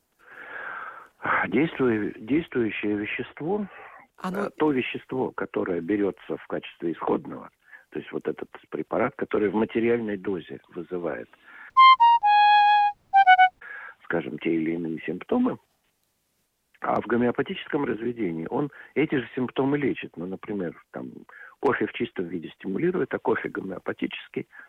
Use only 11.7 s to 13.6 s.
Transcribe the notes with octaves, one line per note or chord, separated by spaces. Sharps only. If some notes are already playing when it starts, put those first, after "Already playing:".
C6
A#5
G#5
G5
F#5
F#5